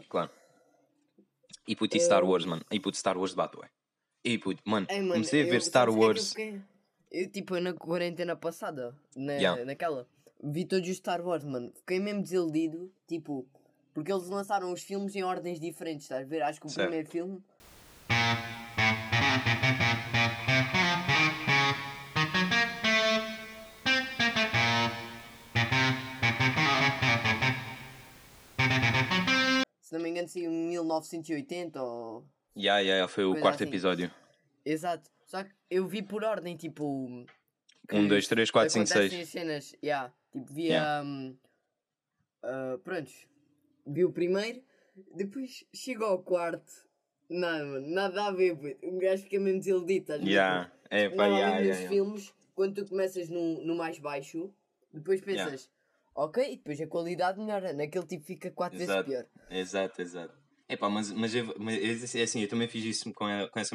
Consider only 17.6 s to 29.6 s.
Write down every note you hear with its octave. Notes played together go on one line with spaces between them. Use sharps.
A#2
A2
A#2
C#3
C3
A#2
C3
A#2
A#2
C3
F#3
F3
C#3
D#3
C#3
D#3
F#3
A#3
A3
C4
A#3
A3
A#2
A#2
C3
A#2
C3
D#3
C#3
C3
C#3
C3
A#2
A2
C3
C3
C3
A#2
C3
F#3
C4